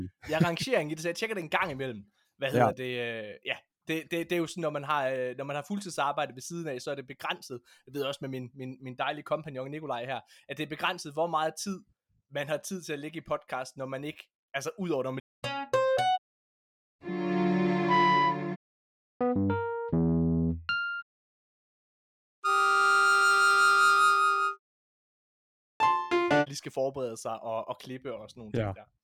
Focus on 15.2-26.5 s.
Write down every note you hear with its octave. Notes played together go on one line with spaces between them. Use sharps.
C#4
C5
F#5
D3 F#3 F4
B5
B3
G2
A#4
E2
F6
G4 D#6 F6
A5 C6
F4
D3 D4